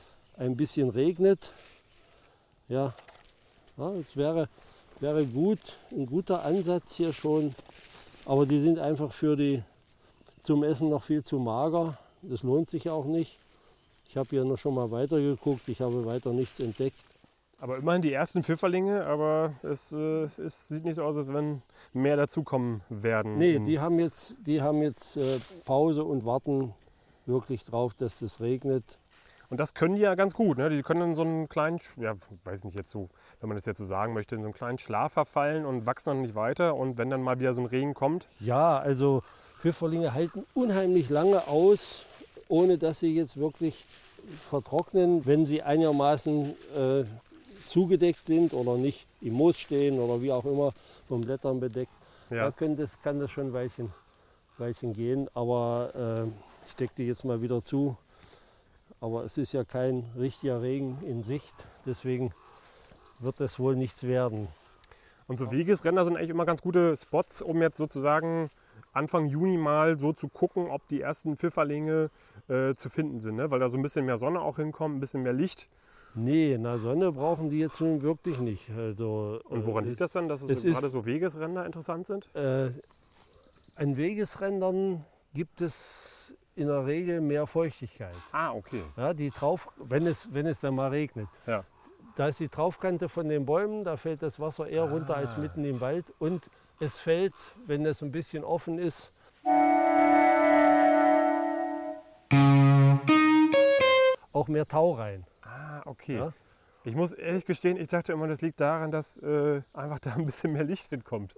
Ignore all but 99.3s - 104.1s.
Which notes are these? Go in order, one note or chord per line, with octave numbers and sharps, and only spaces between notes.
D4 E4 D#5 F#5
C#3
D#4
C#5
C5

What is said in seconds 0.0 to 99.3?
ein bisschen regnet. Ja, ja es wäre, wäre gut, ein guter Ansatz hier schon. Aber die sind einfach für die zum Essen noch viel zu mager. Das lohnt sich auch nicht. Ich habe hier noch schon mal weitergeguckt. Ich habe weiter nichts entdeckt. Aber immerhin die ersten Pfifferlinge, aber es, äh, es sieht nicht so aus, als wenn mehr dazukommen werden. Nee, die haben jetzt, die haben jetzt äh, Pause und warten wirklich drauf, dass es regnet. Und das können die ja ganz gut. Ne? Die können in so einen kleinen, ja, weiß nicht jetzt so, wenn man das jetzt so sagen möchte, in so einen kleinen Schlaf verfallen und wachsen dann nicht weiter. Und wenn dann mal wieder so ein Regen kommt, Ja, also Pfifferlinge halten unheimlich lange aus, ohne dass sie jetzt wirklich vertrocknen, wenn sie einigermaßen äh, zugedeckt sind oder nicht im Moos stehen oder wie auch immer von Blättern bedeckt. Da ja, können das, kann das schon ein Weilchen, Weilchen gehen, aber äh, ich decke die jetzt mal wieder zu. Aber es ist ja kein richtiger Regen in Sicht, deswegen wird das wohl nichts werden. Und so Wegesränder sind eigentlich immer ganz gute Spots, um jetzt sozusagen Anfang Juni mal so zu gucken, ob die ersten Pfifferlinge äh, zu finden sind. Ne? Weil da so ein bisschen mehr Sonne auch hinkommt, ein bisschen mehr Licht. Nee, na Sonne brauchen die jetzt nun wirklich nicht. Also, Und woran liegt das dann, dass es, es ist- gerade so Wegesränder interessant sind? Äh, an Wegesrändern gibt es in der Regel mehr Feuchtigkeit. Ah, okay. Ja, die drauf, wenn, es, wenn es dann mal regnet. Ja. Da ist die Draufkante von den Bäumen, da fällt das Wasser eher runter als mitten im Wald. Und es fällt, wenn es ein bisschen offen ist,